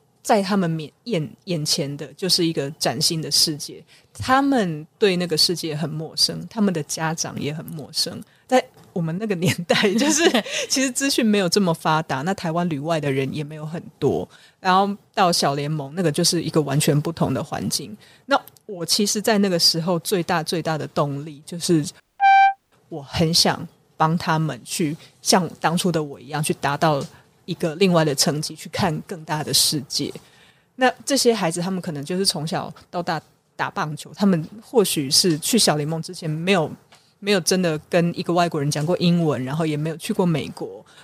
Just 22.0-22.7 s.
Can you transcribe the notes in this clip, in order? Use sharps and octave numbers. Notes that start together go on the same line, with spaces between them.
G5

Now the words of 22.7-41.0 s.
我很想帮他们去像当初的我一样，去达到一个另外的层级，去看更大的世界。那这些孩子，他们可能就是从小到大打棒球，他们或许是去小联盟之前没有没有真的跟一个外国人讲过英文，然后也没有去过美国，